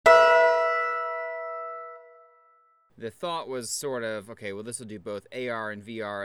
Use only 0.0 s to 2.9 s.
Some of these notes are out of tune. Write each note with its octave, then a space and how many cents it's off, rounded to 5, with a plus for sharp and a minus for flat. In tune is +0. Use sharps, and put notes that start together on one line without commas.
B4 -35 E5 +0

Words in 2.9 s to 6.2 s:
the thought was sort of, okay, well this will do both AR and VR.